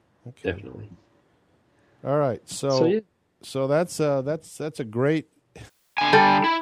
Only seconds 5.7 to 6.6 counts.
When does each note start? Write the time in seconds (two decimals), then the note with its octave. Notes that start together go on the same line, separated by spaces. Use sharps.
5.98 D3 G#5
6.13 G3 A4
6.44 E4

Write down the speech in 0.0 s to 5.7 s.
Okay. definitely. All right. So So yeah, So that's uh, that's that's a great,